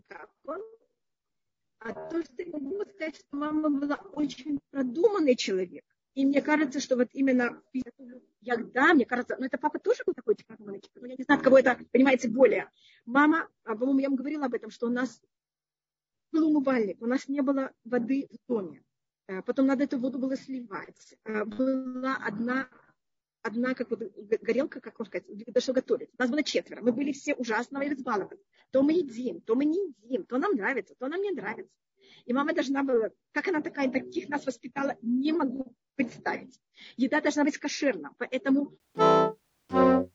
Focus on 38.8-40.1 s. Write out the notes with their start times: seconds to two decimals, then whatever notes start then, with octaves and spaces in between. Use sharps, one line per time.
38.98 E3 G3 C4 E4 A4
39.72 F#2 F#3 C4